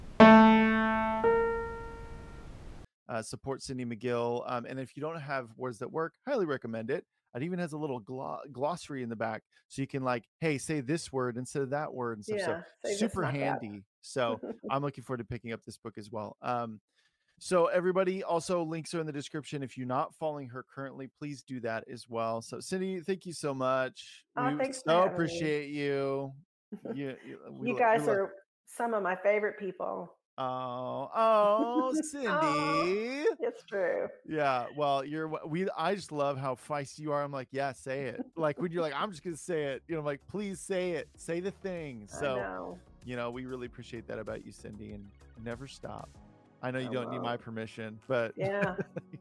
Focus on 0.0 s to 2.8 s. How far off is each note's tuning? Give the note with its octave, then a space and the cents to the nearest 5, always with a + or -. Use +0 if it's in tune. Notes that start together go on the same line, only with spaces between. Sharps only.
A3 +5
A#4 -25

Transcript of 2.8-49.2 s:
uh, support cindy mcgill um, and if you don't have words that work highly recommend it it even has a little glossary in the back so you can like hey say this word instead of that word and stuff yeah, so super handy so i'm looking forward to picking up this book as well um so everybody, also links are in the description. If you're not following her currently, please do that as well. So Cindy, thank you so much. Oh, we so appreciate me. you. You, you, you guys are some of my favorite people. Oh, oh, oh Cindy. oh, it's true. Yeah. Well, you're we I just love how feisty you are. I'm like, yeah, say it. Like when you're like, I'm just gonna say it, you know, I'm like, please say it. Say the thing. So know. you know, we really appreciate that about you, Cindy, and never stop. I know you oh, don't need my permission, but yeah,